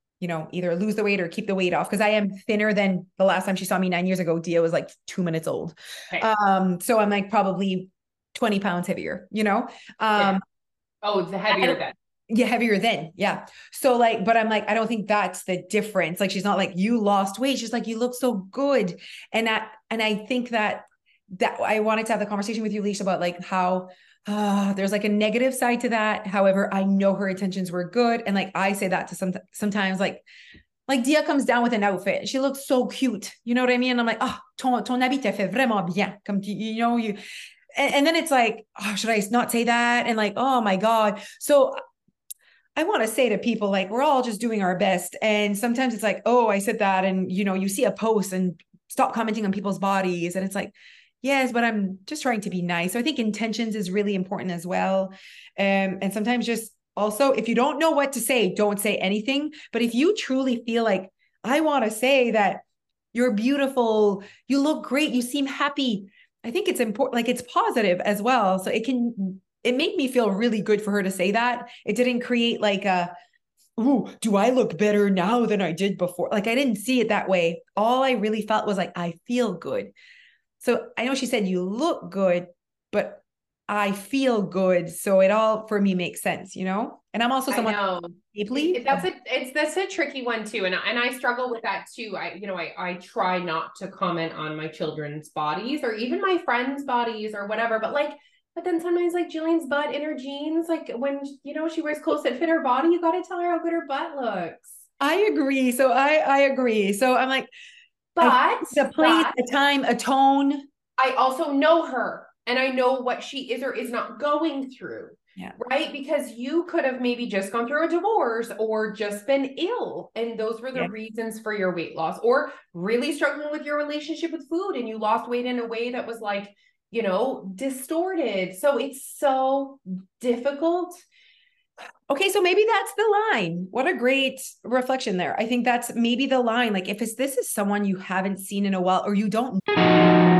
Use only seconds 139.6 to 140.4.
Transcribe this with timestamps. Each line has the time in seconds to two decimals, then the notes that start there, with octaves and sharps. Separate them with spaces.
139.68 G#4
139.77 F3 D#4 F#4
140.01 F3